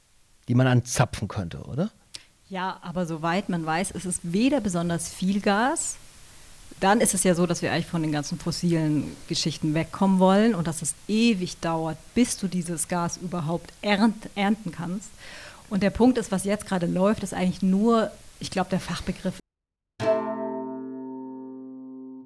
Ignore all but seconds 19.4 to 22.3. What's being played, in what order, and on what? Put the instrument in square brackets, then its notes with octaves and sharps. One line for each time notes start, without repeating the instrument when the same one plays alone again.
[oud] C3 A3 E4